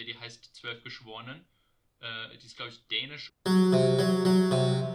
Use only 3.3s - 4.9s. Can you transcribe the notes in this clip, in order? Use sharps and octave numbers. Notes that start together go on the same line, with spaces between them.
F#3
C3
F#3
F#3
C3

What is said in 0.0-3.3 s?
die heißt 12 Geschworenen. Äh, die ist, glaube ich, dänisch